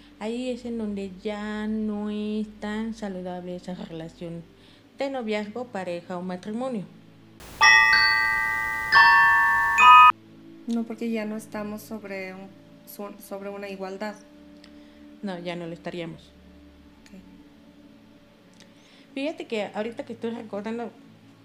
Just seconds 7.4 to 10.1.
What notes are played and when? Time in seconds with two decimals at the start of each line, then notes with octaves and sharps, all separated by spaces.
7.61 A5 D6 A#6 B6
7.93 G6
8.92 A#5 C#6 G6 A6
9.78 B5 D#6 D#7